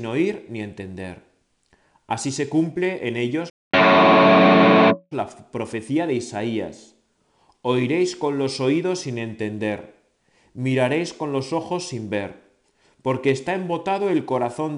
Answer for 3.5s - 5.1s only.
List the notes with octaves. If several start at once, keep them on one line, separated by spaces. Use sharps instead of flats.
F#2 A2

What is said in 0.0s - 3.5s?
oír ni entender. Así se cumple en ellos